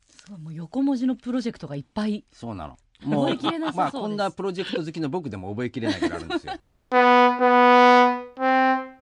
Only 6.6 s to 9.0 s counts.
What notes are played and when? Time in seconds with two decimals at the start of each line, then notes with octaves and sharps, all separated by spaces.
6.93 B3
7.41 B3
8.40 C4